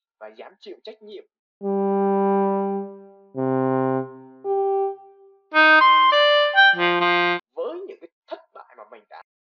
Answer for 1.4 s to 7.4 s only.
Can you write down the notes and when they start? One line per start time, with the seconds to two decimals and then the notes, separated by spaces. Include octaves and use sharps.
1.64 G3
3.36 C3
4.45 G4
5.54 D#4
5.81 C6
6.12 D5
6.56 G5
6.76 F3
7.00 F3